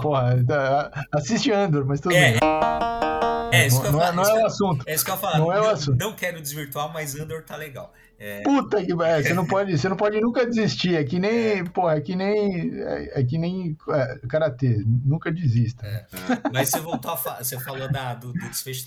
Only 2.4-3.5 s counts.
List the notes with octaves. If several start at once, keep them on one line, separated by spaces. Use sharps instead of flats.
D#3
A#3
A#3
D#3
A#3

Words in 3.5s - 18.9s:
É, não, não, é, não é o assunto. É isso que eu falo. Não, é o assunto. não quero desvirtuar, mas Andor tá legal. É... Puta que é, você não pode, você não pode nunca desistir. É que nem, é. pô, é que nem, é, é que nem é, karatê, nunca desista. Mas você voltou a falar, você falou da, do, do, desfecho.